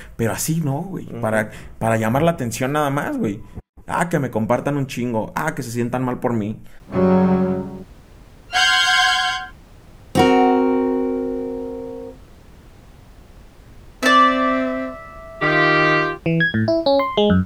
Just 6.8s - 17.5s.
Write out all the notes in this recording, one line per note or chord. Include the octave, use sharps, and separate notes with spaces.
F#2 C#3 F#3 G3
F#5 C6 F6 G6 G#6
C4 F#4 A#4
C4 D5 E5
D#3 F4 G4
E3
G#6
A2
E4
C#4
C6
G#3
F#2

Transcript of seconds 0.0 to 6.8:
Pero así no, güey. Para, para llamar la atención nada más, güey. Ah, que me compartan un chingo. Ah, que se sientan mal por mí.